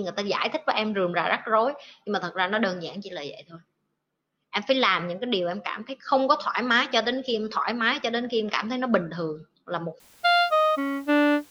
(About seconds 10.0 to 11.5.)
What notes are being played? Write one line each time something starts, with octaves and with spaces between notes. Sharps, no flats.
F5
D#5
C#4
D4